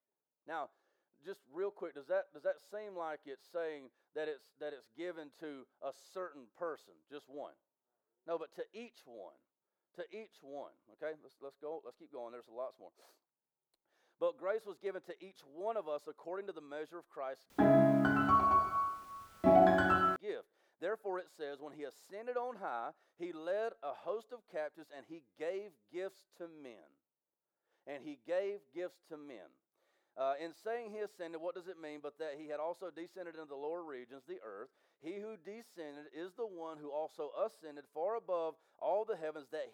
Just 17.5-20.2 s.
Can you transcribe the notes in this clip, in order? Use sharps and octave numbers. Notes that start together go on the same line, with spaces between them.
C#3 G#3 E4 G#6
F#6
E6
C#6
C#6
C#6
F#3 C#4 E4 E5
F#5
G#6
F#6
E6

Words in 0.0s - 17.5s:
Now, just real quick, does that, does that seem like it's saying that it's, that it's given to a certain person, just one? No, but to each one. To each one. Okay, let's, let's go. Let's keep going. There's lots more. But grace was given to each one of us according to the measure of Christ's